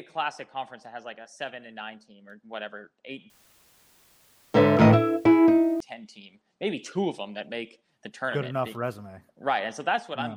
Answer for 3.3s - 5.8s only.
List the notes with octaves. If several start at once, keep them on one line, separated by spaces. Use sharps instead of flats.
G#2 D3 B4 C#5 E5
A2 D#3 E3 D#5
E4 E5
E4 G#4
D#4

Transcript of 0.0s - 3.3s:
a classic conference that has like a seven and nine team or whatever, eight and